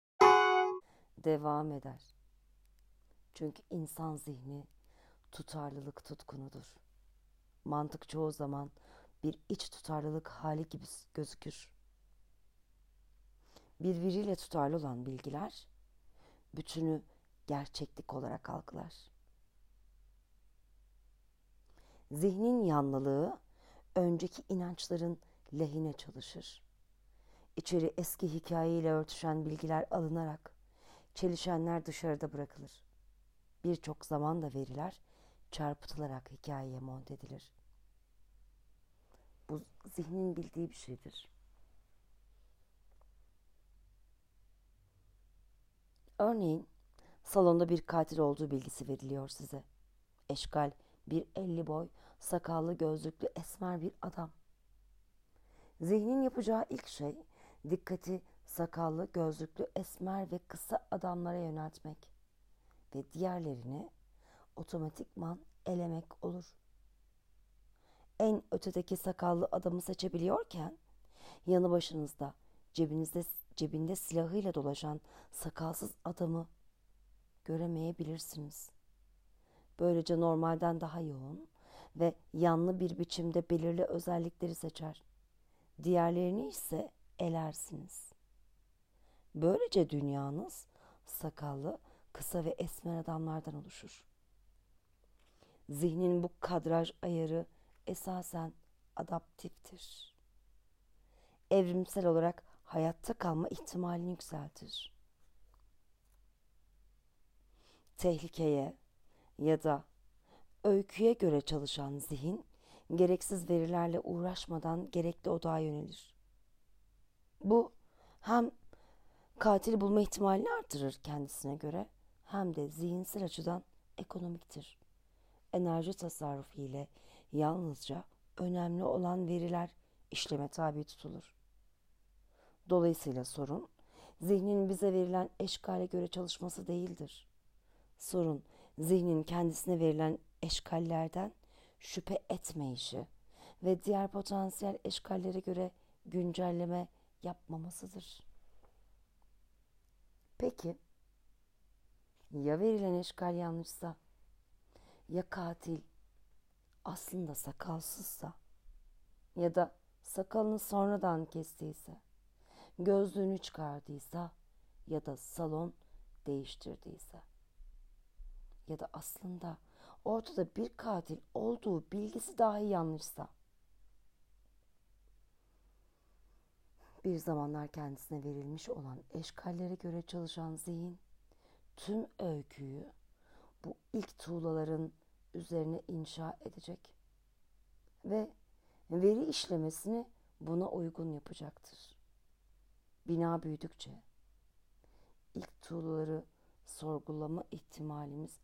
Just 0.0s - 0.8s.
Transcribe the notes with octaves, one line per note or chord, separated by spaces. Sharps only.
F#4 G#4 F#5 C#6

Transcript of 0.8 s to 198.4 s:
devam eder. Çünkü insan zihni tutarlılık tutkunudur. Mantık çoğu zaman bir iç tutarlılık hali gibi gözükür. Birbiriyle tutarlı olan bilgiler bütünü gerçeklik olarak algılar. Zihnin yanlılığı önceki inançların lehine çalışır. İçeri eski hikayeyle örtüşen bilgiler alınarak çelişenler dışarıda bırakılır. Birçok zaman da veriler çarpıtılarak hikayeye monte edilir. Bu zihnin bildiği bir şeydir. Örneğin salonda bir katil olduğu bilgisi veriliyor size. Eşkal bir elli boy, sakallı gözlüklü esmer bir adam. Zihnin yapacağı ilk şey dikkati sakallı, gözlüklü, esmer ve kısa adamlara yöneltmek ve diğerlerini otomatikman elemek olur. En ötedeki sakallı adamı seçebiliyorken yanı başınızda cebinizde cebinde silahıyla dolaşan sakalsız adamı göremeyebilirsiniz. Böylece normalden daha yoğun ve yanlı bir biçimde belirli özellikleri seçer. Diğerlerini ise elersiniz. Böylece dünyanız sakallı, kısa ve esmer adamlardan oluşur. Zihnin bu kadraj ayarı esasen adaptiftir. Evrimsel olarak hayatta kalma ihtimalini yükseltir. Tehlikeye ya da öyküye göre çalışan zihin gereksiz verilerle uğraşmadan gerekli odağa yönelir. Bu hem katil bulma ihtimalini artırır kendisine göre hem de zihinsel açıdan ekonomiktir. Enerji tasarrufu ile yalnızca önemli olan veriler işleme tabi tutulur. Dolayısıyla sorun zihnin bize verilen eşkale göre çalışması değildir. Sorun zihnin kendisine verilen eşkallerden şüphe etmeyişi ve diğer potansiyel eşkallere göre güncelleme yapmamasıdır. Peki ya verilen eşkal yanlışsa ya katil aslında sakalsızsa ya da sakalını sonradan kestiyse gözlüğünü çıkardıysa ya da salon değiştirdiyse ya da aslında ortada bir katil olduğu bilgisi dahi yanlışsa bir zamanlar kendisine verilmiş olan eşkallere göre çalışan zihin tüm öyküyü bu ilk tuğlaların üzerine inşa edecek ve veri işlemesini buna uygun yapacaktır. Bina büyüdükçe ilk tuğlaları sorgulama ihtimalimiz